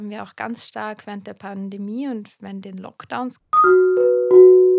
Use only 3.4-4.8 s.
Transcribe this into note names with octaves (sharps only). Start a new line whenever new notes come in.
D#6
F#4 F6
B4
F#4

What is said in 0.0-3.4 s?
haben wir auch ganz stark während der Pandemie und während den Lockdowns